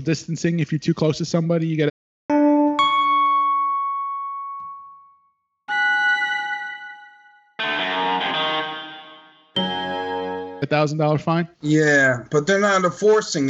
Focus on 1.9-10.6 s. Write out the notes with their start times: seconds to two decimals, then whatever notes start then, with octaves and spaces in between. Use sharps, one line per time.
2.30 D4
2.79 C#6
5.68 G#5 F#6 B6
7.60 D3 A3
7.79 F#2
8.21 F2 C3
8.34 D#3
9.56 F#2 F#3 G#5 G7